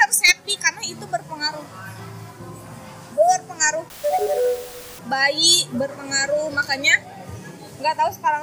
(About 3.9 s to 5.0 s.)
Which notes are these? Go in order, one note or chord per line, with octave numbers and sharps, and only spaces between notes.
D5
F#5
G#4
D5
B4